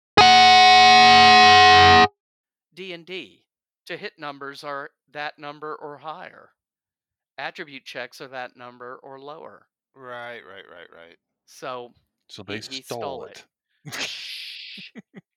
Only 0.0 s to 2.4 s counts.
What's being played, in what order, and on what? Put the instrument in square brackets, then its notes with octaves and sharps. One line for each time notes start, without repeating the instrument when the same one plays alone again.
[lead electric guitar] G#4 F#5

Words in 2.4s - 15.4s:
D and D to hit numbers are that number or higher. Attribute checks are that number or lower. right, right, right, right. So So they he stole, stole it. Shh.